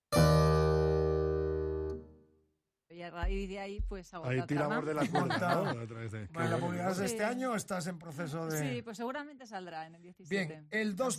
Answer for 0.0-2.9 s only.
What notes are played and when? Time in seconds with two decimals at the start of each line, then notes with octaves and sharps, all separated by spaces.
0.13 D#2 D5